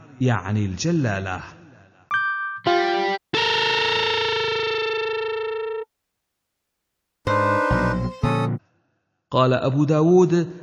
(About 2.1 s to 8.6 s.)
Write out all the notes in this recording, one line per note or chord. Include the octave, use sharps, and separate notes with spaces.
D6 G6
G3 F4
A4 A#4
G#2 D4 D#4 B4 C5
A#1 B2 F#3
A#2 D3 F3 C#4 A4 D#6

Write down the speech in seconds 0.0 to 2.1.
يعني الجلالة.